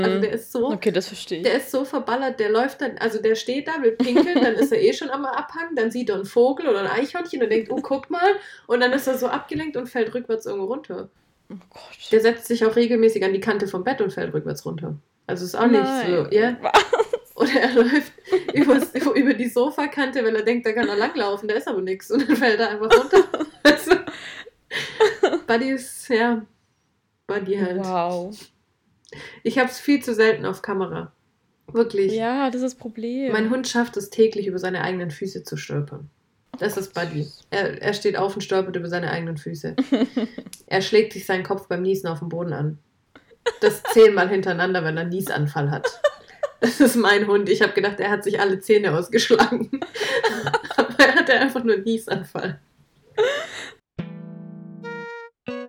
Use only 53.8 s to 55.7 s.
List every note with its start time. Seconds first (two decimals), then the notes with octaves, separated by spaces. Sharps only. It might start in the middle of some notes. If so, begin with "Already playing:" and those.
53.98 E3 G3 A3
54.83 A#4
55.48 B3 C#5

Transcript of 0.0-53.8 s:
Also der ist so. Okay, das verstehe ich. Der ist so verballert, der läuft dann, also der steht da, will pinkeln, dann ist er eh schon am Abhang, dann sieht er einen Vogel oder ein Eichhörnchen und denkt, oh, guck mal. Und dann ist er so abgelenkt und fällt rückwärts irgendwo runter. Oh Gott. Der setzt sich auch regelmäßig an die Kante vom Bett und fällt rückwärts runter. Also ist auch Nein. nicht so, ja. Oder er läuft übers, über die Sofakante, weil er denkt, da kann er langlaufen, da ist aber nichts. Und dann fällt er einfach runter. Also, Buddy ist, ja, Buddy halt. Wow. Ich habe es viel zu selten auf Kamera. Wirklich. Ja, das ist das Problem. Mein Hund schafft es täglich, über seine eigenen Füße zu stolpern. Das ist Buddy. Er, er steht auf und stolpert über seine eigenen Füße. er schlägt sich seinen Kopf beim Niesen auf dem Boden an. Das zehnmal hintereinander, wenn er einen Niesanfall hat. Das ist mein Hund. Ich habe gedacht, er hat sich alle Zähne ausgeschlagen. Aber er hatte einfach nur einen Niesanfall.